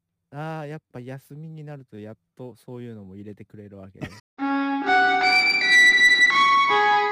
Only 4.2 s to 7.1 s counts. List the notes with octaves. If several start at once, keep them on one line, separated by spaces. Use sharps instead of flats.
C#4
G4 F#5
D7
B6
C#6
G#4 B5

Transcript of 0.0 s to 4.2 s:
あ、やっぱ休みになると、やっとそういうのも入れてくれるわけね。